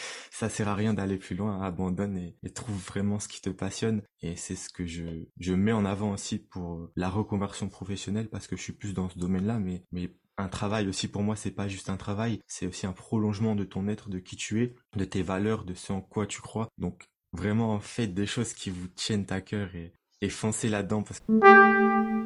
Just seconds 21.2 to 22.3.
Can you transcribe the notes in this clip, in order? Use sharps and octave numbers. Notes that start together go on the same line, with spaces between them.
A3
G4